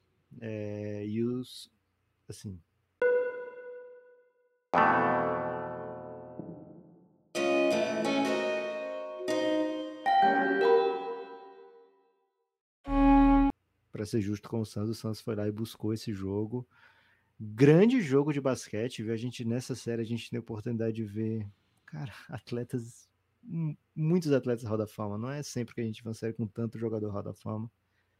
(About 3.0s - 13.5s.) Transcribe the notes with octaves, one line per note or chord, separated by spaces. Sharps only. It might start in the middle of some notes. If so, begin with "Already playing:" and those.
B4
F2 B2 E3 A3
C#3 G#3 C#4 F4 D#5
F#2 E3 A3
C#4 A4 G#5
F#4 A#4 C5 D#5
D#4 C5
F5 G5 A#6
G3 A#3 C#4 G6
F#3 C#4 G5
F#4 G4
A#4 G5 B5
D#1 C#4